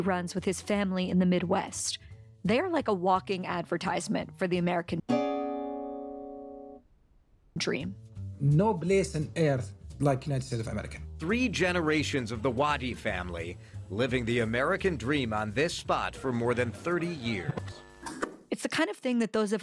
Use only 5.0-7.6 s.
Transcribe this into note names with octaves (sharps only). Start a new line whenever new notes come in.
B3 C#4 G#4 C#5 D5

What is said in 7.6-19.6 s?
dream. No place on earth like United States of America. Three generations of the Wadi family living the American dream on this spot for more than 30 years. It's the kind of thing that those of